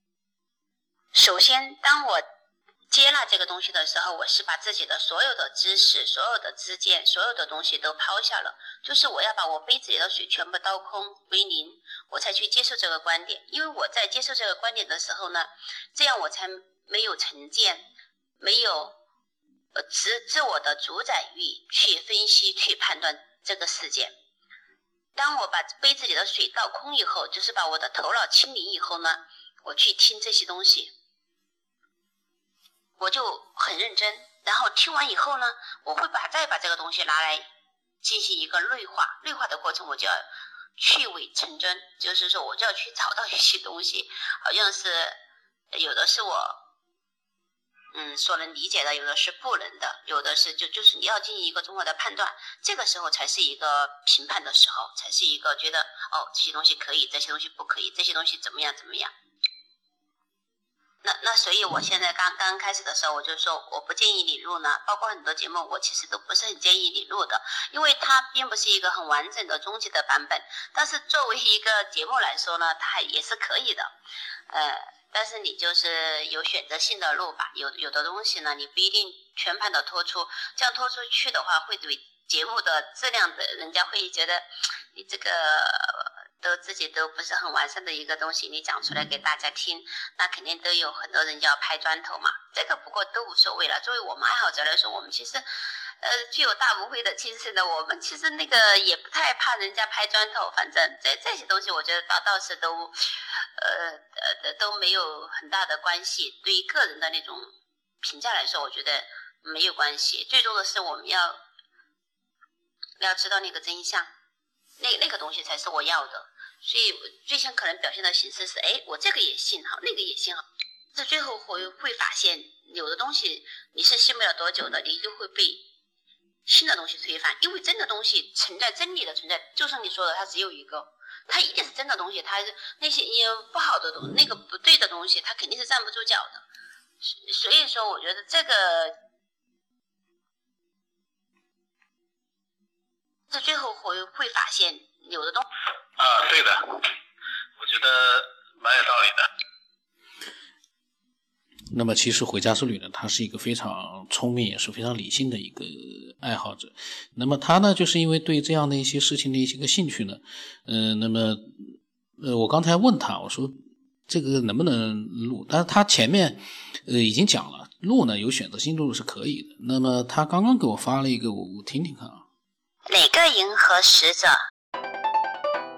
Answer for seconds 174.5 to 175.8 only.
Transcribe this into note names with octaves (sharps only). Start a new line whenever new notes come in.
C3 G3 B3 B5
G5
G5
A5
A5
G5
F#5
D5
C3 E3 B3 B4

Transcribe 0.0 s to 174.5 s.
首先，当我接纳这个东西的时候，我是把自己的所有的知识、所有的知见、所有的东西都抛下了，就是我要把我杯子里的水全部倒空为零。我才去接受这个观点，因为我在接受这个观点的时候呢，这样我才没有成见，没有呃自自我的主宰欲去分析、去判断这个事件。当我把杯子里的水倒空以后，就是把我的头脑清零以后呢，我去听这些东西，我就很认真。然后听完以后呢，我会把再把这个东西拿来进行一个内化，内化的过程我就要。去伪成真，就是说，我就要去找到一些东西，好像是有的是我，嗯，所能理解的，有的是不能的，有的是就就是你要进行一个综合的判断，这个时候才是一个评判的时候，才是一个觉得哦，这些东西可以，这些东西不可以，这些东西怎么样怎么样。那所以，我现在刚刚开始的时候，我就说我不建议你录呢。包括很多节目，我其实都不是很建议你录的，因为它并不是一个很完整的终极的版本。但是作为一个节目来说呢，它也是可以的。呃，但是你就是有选择性的录吧。有有的东西呢，你不一定全盘的拖出，这样拖出去的话，会对节目的质量的，人家会觉得你这个。都自己都不是很完善的一个东西，你讲出来给大家听，那肯定都有很多人要拍砖头嘛。这个不过都无所谓了。作为我们爱好者来说，我们其实，呃，具有大无畏的精神的，我们其实那个也不太怕人家拍砖头。反正这这些东西，我觉得倒倒是都，呃呃都没有很大的关系。对于个人的那种评价来说，我觉得没有关系。最重要的是我们要要知道那个真相，那那个东西才是我要的。所以最先可能表现的形式是，哎，我这个也信好，那个也信好，这最后会会发现，有的东西你是信不了多久的，你就会被新的东西推翻。因为真的东西存在，真理的存在，就像你说的，它只有一个，它一定是真的东西。它那些也不好的东，那个不对的东西，它肯定是站不住脚的。所以说，我觉得这个，这最后会会发现，有的东西。啊，对的，我觉得蛮有道理的。那么，其实回家之旅呢，他是一个非常聪明，也是非常理性的一个爱好者。那么他呢，就是因为对这样的一些事情的一些个兴趣呢，嗯，那么，呃，我刚才问他，我说这个能不能录？但是他前面呃已经讲了，录呢有选择性录是可以的。那么他刚刚给我发了一个，我我听听看啊。哪个银河使者？